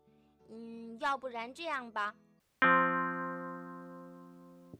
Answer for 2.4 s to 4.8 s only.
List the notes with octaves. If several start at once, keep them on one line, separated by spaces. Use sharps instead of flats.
F3 C4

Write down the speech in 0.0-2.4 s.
嗯，要不然这样吧，